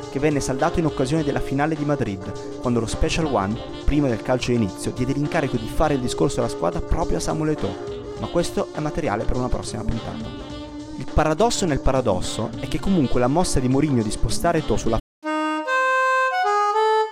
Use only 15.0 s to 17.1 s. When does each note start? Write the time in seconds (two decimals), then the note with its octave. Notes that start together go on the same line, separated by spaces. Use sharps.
15.25 D#4
15.67 C5
16.32 F#5
16.45 G#4
16.74 A4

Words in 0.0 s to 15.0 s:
che venne saldato in occasione della finale di Madrid, quando lo Special One, prima del calcio inizio, diede l'incarico di fare il discorso alla squadra proprio a Samuel Eto'o, ma questo è materiale per una prossima puntata. Il paradosso nel paradosso è che comunque la mossa di Mourinho di spostare Eto'o sulla